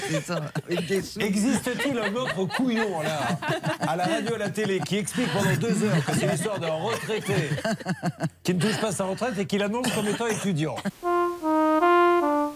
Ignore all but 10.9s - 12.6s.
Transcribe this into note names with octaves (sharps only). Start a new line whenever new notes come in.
F4
D#4
F4
D4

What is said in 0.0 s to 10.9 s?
Existe-t-il un couillon là, à la radio, à la télé, qui explique pendant deux heures que c'est l'histoire d'un retraité qui ne touche pas sa retraite et qui l'annonce comme étant étudiant.